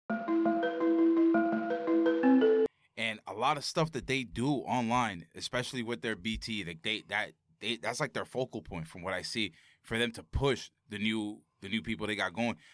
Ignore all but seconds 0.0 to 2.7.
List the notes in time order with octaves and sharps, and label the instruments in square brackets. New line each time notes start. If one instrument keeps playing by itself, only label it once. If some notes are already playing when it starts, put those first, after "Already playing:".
[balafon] A3
E4
A3
B4
E4
E4
E4
A3
A3
B4
E4
B4
C4
A4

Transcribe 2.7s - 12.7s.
And a lot of stuff that they do online, especially with their BT, like they that they that's like their focal point from what I see for them to push the new the new people they got going.